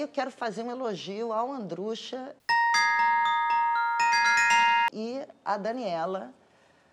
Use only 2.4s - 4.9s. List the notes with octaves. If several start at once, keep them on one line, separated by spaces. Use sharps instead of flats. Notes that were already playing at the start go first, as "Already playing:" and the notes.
A#5 A#6
D#6 G#6 C7
A#5
D#6
A#5
F6
A#5 A#6 D#7
G#6 C7
F6 G#6 C7
A#6 D#7
A#5 C7 F7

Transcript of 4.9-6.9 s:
e à Daniela,